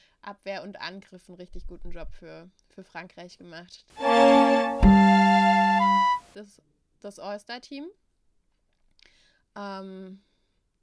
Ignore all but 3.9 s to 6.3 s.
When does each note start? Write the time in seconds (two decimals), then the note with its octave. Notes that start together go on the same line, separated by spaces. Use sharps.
4.03 A#3 C#4 A5
4.83 G3 F5 A5
5.80 B5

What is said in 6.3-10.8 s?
Das, das All-Star-Team. Ähm,